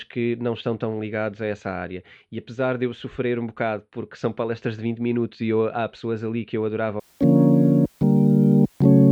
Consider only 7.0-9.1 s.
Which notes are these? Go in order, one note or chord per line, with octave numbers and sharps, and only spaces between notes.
D3 F3 A#3 C#4
D3 G3 A#3
C#3 F#3 A3 C#4